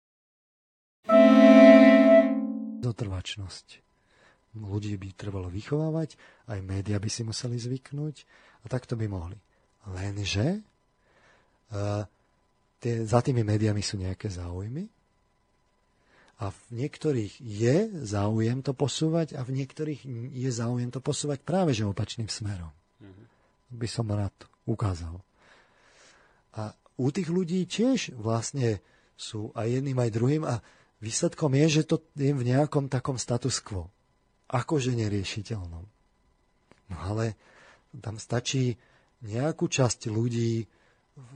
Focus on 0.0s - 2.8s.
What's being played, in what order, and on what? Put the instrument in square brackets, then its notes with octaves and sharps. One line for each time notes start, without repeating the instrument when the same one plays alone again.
[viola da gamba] A3 C4 C#4 [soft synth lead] E5